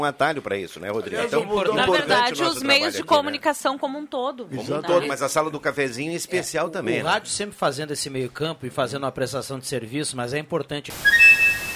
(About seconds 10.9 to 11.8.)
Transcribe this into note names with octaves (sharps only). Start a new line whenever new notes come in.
G#6
A#6
E7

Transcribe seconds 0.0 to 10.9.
um atalho para isso, né, Rodrigo? Dar Na Importante verdade, o os meios de aqui, né? comunicação como um todo. Como um Exatamente. todo, mas a sala do cafezinho em especial O- também, O né? rádio sempre fazendo esse meio campo e fazendo uma prestação de serviço, mas é importante